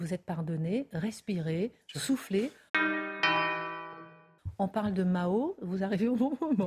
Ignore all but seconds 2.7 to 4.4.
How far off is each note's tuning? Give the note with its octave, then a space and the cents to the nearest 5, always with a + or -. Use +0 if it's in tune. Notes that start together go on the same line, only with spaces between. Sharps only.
G3 +5 D#4 +0
E3 +0 G4 -35 D#5 -20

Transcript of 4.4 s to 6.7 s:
On parle de Mao, vous arrivez au bon moment.